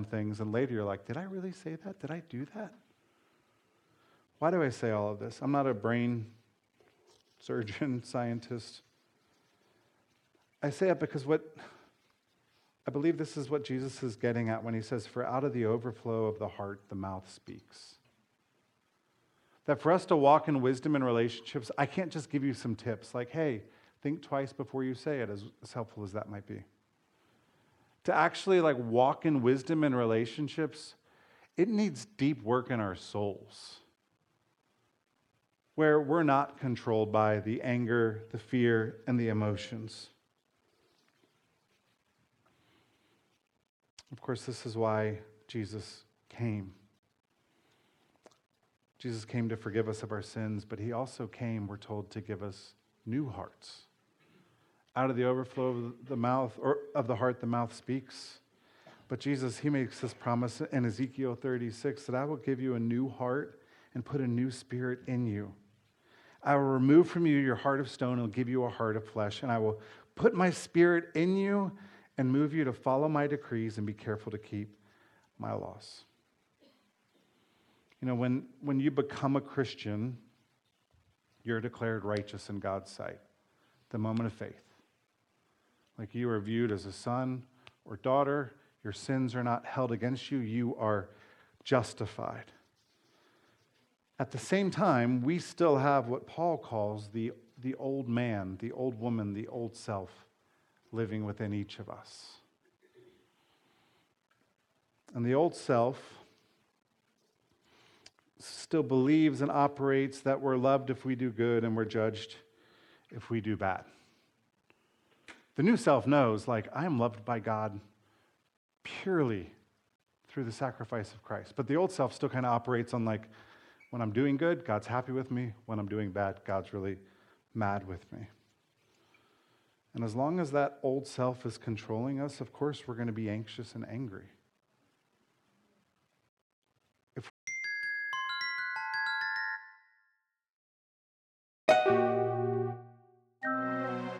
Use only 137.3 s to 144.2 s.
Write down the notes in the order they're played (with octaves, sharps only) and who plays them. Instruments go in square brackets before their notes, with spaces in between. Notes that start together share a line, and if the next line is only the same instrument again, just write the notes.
[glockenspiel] C7
G#6
G#6
C6
F6
B6
F#6
A5
G#6
F6
A6
A#6
[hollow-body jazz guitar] D#5 F#5
[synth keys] A#2 F#4 G4
[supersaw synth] B2 F#3 C5 [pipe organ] C4 D#5 [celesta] E6 G6 A#6
[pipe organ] B3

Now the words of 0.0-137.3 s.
things and later you're like, "Did I really say that? Did I do that?" Why do I say all of this? I'm not a brain surgeon, scientist. I say it because what I believe this is what Jesus is getting at when he says, For out of the overflow of the heart, the mouth speaks. That for us to walk in wisdom in relationships, I can't just give you some tips like, hey, think twice before you say it, as, as helpful as that might be. To actually like walk in wisdom in relationships, it needs deep work in our souls where we're not controlled by the anger, the fear, and the emotions. Of course, this is why Jesus came. Jesus came to forgive us of our sins, but he also came, we're told, to give us new hearts. Out of the overflow of the mouth or of the heart the mouth speaks. But Jesus, he makes this promise in Ezekiel 36 that I will give you a new heart and put a new spirit in you. I will remove from you your heart of stone and give you a heart of flesh, and I will put my spirit in you, and move you to follow my decrees and be careful to keep my laws. You know, when, when you become a Christian, you're declared righteous in God's sight, the moment of faith. Like you are viewed as a son or daughter, your sins are not held against you, you are justified. At the same time, we still have what Paul calls the, the old man, the old woman, the old self living within each of us. And the old self still believes and operates that we're loved if we do good and we're judged if we do bad. The new self knows, like, I am loved by God purely through the sacrifice of Christ. But the old self still kind of operates on, like, when I'm doing good, God's happy with me. When I'm doing bad, God's really mad with me. And as long as that old self is controlling us, of course, we're going to be anxious and angry. If